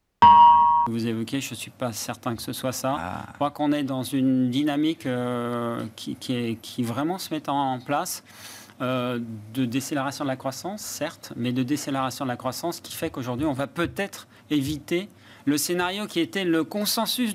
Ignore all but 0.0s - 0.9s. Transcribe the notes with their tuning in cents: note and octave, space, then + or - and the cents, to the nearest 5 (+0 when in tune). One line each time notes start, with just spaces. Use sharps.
A#5 +30 C#6 -10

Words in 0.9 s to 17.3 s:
vous évoquez. Je ne suis pas certain que ce soit ça. Ah. Je crois qu'on est dans une dynamique qui, qui, est, qui vraiment se met en place. de décélération de la croissance, certes, mais de décélération de la croissance qui fait qu'aujourd'hui, on va peut-être éviter le scénario qui était le consensus